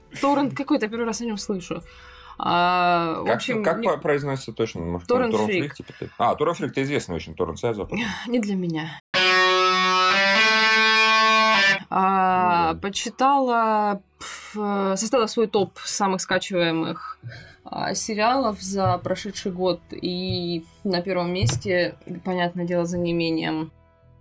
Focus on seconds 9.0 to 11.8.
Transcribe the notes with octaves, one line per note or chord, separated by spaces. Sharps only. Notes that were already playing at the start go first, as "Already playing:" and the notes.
F#3
G3
A3
G3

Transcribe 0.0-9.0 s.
Торрент какой-то, первый раз о нем слышу. А, в Как, общем, как не, по- произносится точно? Может, Торрент Фрик. Типа, ты? А, Торрент Фрик, это известный очень торрент западный. не для меня.